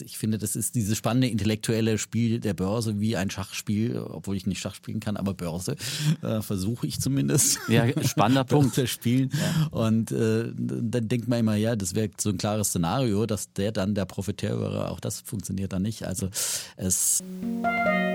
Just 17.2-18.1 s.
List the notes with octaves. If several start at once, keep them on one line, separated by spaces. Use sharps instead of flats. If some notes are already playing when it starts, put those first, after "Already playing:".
Already playing: F#3
A#3
F5
F5
F#3 D#5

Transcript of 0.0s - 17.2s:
ich finde, das ist dieses spannende intellektuelle Spiel der Börse wie ein Schachspiel, obwohl ich nicht Schach spielen kann, aber Börse äh, versuche ich zumindest. Ja, spannender Punkt. Zu spielen. Ja. Und äh, dann denkt man immer, ja, das wäre so ein klares Szenario, dass der dann der Profiteur wäre. Auch das funktioniert dann nicht. Also es